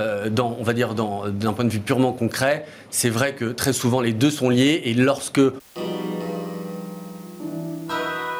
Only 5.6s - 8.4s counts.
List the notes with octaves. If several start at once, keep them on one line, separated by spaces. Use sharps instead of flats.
B2 F3 G3 D#4 G#4
G2
E3 D4
F#4 A#4 B4 D#5 E5 B5 E6 G6